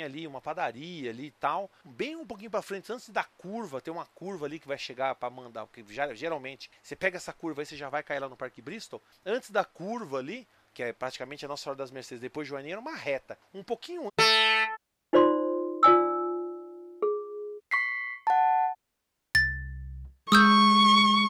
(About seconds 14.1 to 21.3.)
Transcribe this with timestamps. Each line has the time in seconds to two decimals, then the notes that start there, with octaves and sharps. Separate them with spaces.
14.18 A3
15.13 D#4 F4 C5 D5 B5 C6
15.83 F4 D5 G#5 E6
17.02 G#4
17.71 C#6 B6 C7
18.27 F#5 A5
19.35 C2 A6
20.32 G#3 C#6 D#6 E6 G6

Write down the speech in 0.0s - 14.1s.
ali uma padaria ali e tal. Bem um pouquinho para frente, antes da curva, tem uma curva ali que vai chegar para mandar, porque geralmente você pega essa curva você já vai cair lá no Parque Bristol, antes da curva ali, que é praticamente a Nossa Senhora das Mercedes, depois de Joaninha, era uma reta. Um pouquinho